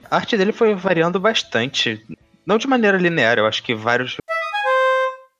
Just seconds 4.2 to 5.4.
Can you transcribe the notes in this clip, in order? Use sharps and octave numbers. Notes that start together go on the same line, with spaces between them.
E5
D#6
G#5
C5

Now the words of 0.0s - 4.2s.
A arte dele foi variando bastante. Não de maneira linear, eu acho que vários.